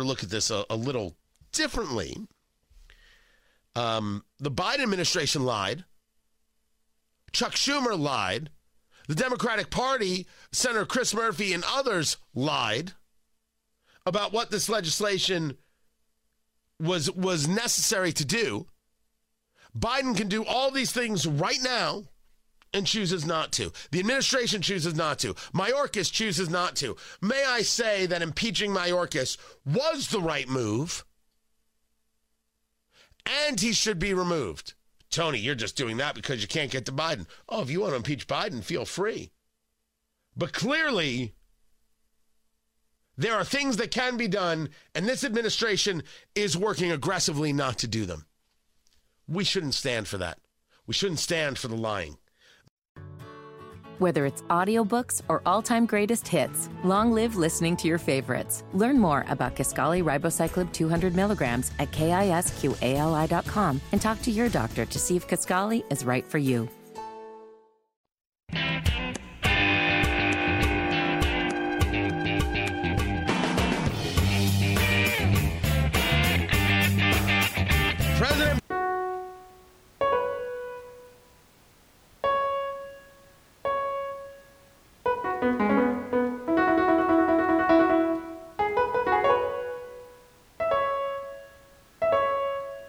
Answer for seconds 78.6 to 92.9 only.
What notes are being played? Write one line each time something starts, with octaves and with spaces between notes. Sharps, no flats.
F#4
C#5
B4
C#5
C#5
B4
F#4
B3
G#3
C#4
B3
B3
E4
F#4
E4
F#4
E4
F#4
E4
F#4
E4
F#4
E4
F#4
E4
F#4
E4
G#4
B4
B4
F#4
G#4
C#5
B4
E5
C#5
E5
C#5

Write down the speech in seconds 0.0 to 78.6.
look at this a, a little differently, um, the Biden administration lied. Chuck Schumer lied. The Democratic Party, Senator Chris Murphy, and others lied about what this legislation was was necessary to do. Biden can do all these things right now and chooses not to. The administration chooses not to. Mayorkas chooses not to. May I say that impeaching Mayorkas was the right move and he should be removed. Tony, you're just doing that because you can't get to Biden. Oh, if you want to impeach Biden, feel free. But clearly, there are things that can be done, and this administration is working aggressively not to do them. We shouldn't stand for that. We shouldn't stand for the lying. Whether it's audiobooks or all-time greatest hits, long live listening to your favorites. Learn more about Kisqali Ribociclib 200 milligrams at kisqali.com and talk to your doctor to see if Kisqali is right for you. President